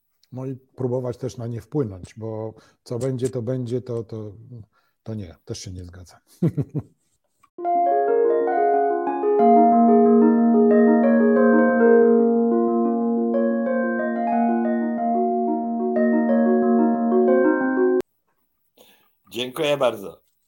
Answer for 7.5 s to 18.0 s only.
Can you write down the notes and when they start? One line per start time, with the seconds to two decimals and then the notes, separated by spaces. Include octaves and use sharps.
7.58 F4
7.65 F5
7.75 C#4
7.86 G#4 C#5
8.08 C#4 A#4
8.24 F4
8.30 D#5
8.41 C#4
8.47 F#5
8.52 F5
8.57 G#4
8.74 C#4 F#5
8.90 F4
9.07 C#4 G#5
9.23 G#4
9.39 A#3 F5
9.56 D#4
9.72 A#3
9.88 G#4
10.06 A#3
10.22 D#4
10.38 A#3
10.54 G#4
10.71 A#3 D#5
10.87 D#4
11.03 A#3 C#5
11.20 G#4
11.36 A#3 C5
11.53 D#4
11.59 C5
11.70 A#3
11.80 A#4
11.86 G#4
12.02 A#3
12.19 C#4
12.35 A#3
12.51 F4
12.68 A#3
12.85 C#4
13.01 A#3
13.17 F4
13.34 A#3 C#5
13.50 C#4
13.66 A#3 C5
13.83 F4
13.99 A#3 D#5
14.16 C#4 F5
14.27 G#5
14.32 A#3 F#5
14.49 F4 F#5
14.65 A#3 D#5
14.81 D#4
14.98 A#3 F5
15.15 F#4
15.31 A#3
15.48 D#4
15.63 A#3
15.80 F#4
15.96 A#3 D#5
16.13 D#4
16.29 A#3 C#5
16.46 F#4
16.63 A#3
16.79 D#4
16.95 A#3
17.12 F#4
17.28 C4 C5
17.44 D#4
17.61 C4
17.77 F#4